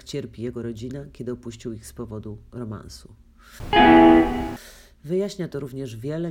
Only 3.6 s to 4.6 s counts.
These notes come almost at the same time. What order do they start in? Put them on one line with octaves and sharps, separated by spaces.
G#4 F4 B3 G4 E4